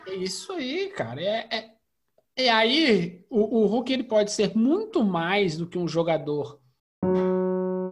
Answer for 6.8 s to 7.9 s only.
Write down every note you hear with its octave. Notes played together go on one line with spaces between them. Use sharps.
F#3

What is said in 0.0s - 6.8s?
É Isso aí, cara. É, é... E aí, o, o Hulk ele pode ser muito mais do que um jogador